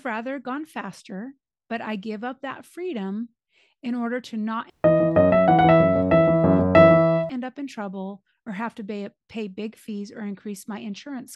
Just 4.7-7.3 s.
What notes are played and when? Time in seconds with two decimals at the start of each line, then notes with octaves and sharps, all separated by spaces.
4.84 E3 D#5
5.00 E3
5.16 F#2 D#5
5.32 F#2 E5
5.48 E3 F#5
5.59 F#5
5.64 E3 E5
5.80 F#2
5.95 F#2
6.11 E3 E5
6.27 E3
6.44 F#2
6.59 F#2
6.75 E3 E5
6.91 E3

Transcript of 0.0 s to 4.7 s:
rather gone faster, but I give up that freedom in order to not